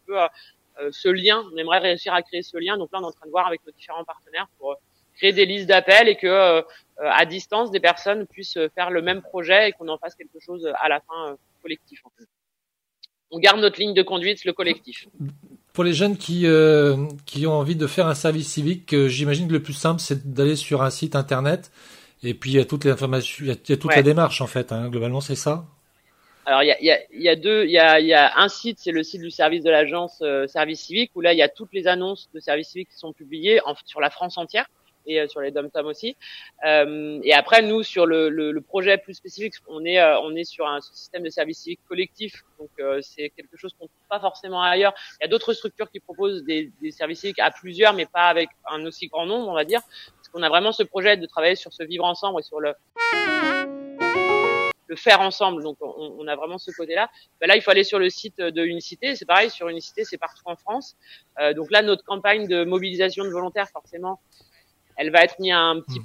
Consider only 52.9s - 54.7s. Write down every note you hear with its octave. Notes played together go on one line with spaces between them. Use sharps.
A#4
F4 G#4
D#4 F#4
C#4 D#4
F#4
F4 A#4
F#4 C#5
G#4
A#4